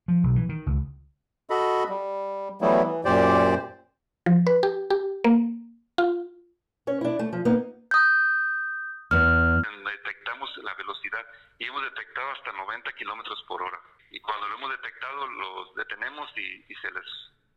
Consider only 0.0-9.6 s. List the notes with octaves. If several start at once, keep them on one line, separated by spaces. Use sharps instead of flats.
F3
B1
E3
D#3
C#2
F#4 A4 D#5 B5
G3
E3 F#3 G3 A3 B3 E4
E3
F#2 A#2 G4 C5 D5
F3
B4
G4
G4
A#3
F4
C#4 C#5
D4 E4
A3
F3
A#3 B3 D#4
D#6 G6
E2 F6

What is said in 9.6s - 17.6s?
detectamos la velocidad y hemos detectado hasta 90 kilómetros por hora. Y cuando lo hemos detectado, los detenemos y se les